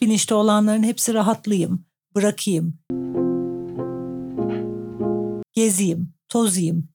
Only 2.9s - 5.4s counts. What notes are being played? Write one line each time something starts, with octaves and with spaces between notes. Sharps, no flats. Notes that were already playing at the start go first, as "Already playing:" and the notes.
Already playing: C3 F3 C4
C3 F3 C4
C3 F3 C4
A#2 G#3 F4
A#2 G#3 F4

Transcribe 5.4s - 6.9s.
gezeyim, tozayım,